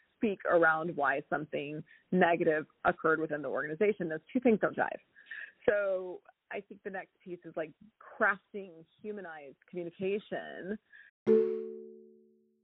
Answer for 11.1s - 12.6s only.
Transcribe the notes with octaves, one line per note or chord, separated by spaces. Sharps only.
A3 F#4 A4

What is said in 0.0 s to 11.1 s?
speak around why something negative occurred within the organization. Those two things don't jive. So I think the next piece is like crafting humanized communication